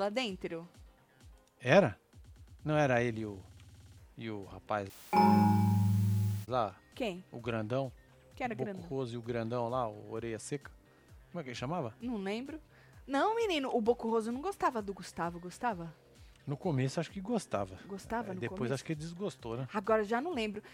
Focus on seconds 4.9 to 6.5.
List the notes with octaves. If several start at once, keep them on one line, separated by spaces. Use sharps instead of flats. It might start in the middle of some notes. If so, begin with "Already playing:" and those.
G#2 F#3 G#5 A#5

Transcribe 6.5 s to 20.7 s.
lá? Quem? O grandão? Que era o grandão? Roso e o grandão lá, o Orelha Seca? Como é que ele chamava? Não lembro. Não, menino, o Boco Roso não gostava do Gustavo, gostava? No começo acho que gostava. Gostava É, Depois começo? acho que desgostou, né? Agora já não lembro.